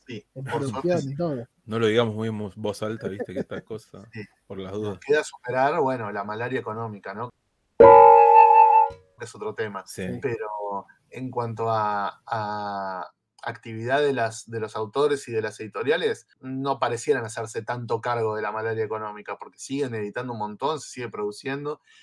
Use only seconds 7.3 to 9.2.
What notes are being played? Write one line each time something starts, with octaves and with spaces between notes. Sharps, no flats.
A#4 C#5 G#5 A5 B5